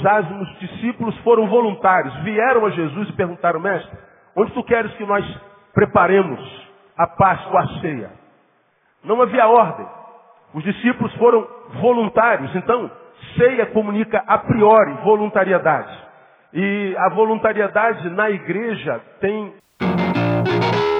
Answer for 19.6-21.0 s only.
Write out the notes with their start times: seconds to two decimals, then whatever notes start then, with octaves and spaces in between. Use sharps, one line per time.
19.81 F2 F3 F#3 A#3
19.98 F#3 A#3
20.15 A#2 F3 D4 F4
20.46 F#4
20.49 A#2 F3 F4 G#4
20.61 F#4 A#4
20.72 G#4 B4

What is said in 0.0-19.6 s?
ázimos, os discípulos foram voluntários, vieram a Jesus e perguntaram, mestre, onde tu queres que nós preparemos a Páscoa, a ceia? Não havia ordem. Os discípulos foram voluntários. Então, ceia comunica a priori voluntariedade. E a voluntariedade na igreja tem